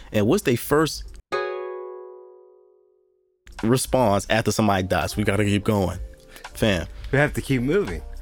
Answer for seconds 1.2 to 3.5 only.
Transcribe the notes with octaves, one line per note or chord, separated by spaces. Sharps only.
F#4 G#4 B4 C#5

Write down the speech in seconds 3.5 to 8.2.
response after somebody dies? We gotta keep going. Fam, We have to keep moving.